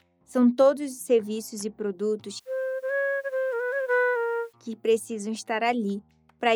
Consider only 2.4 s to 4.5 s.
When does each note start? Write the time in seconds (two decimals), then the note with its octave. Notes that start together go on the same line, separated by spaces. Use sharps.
2.47 C5
2.82 C5
2.90 C#5
3.24 C#5
3.31 C5
3.52 A#4
3.60 B4
3.72 C#5
3.80 C5
3.88 B4
4.16 A#4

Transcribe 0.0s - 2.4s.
são todos os serviços e produtos